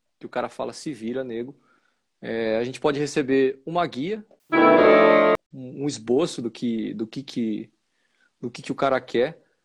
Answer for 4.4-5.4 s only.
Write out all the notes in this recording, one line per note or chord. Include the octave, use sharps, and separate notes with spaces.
D2 B2 D#3 E4
F3 A3 D4 A4 C#5 D#5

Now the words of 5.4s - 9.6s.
um esboço do que, do que, que, do que, que o cara quer.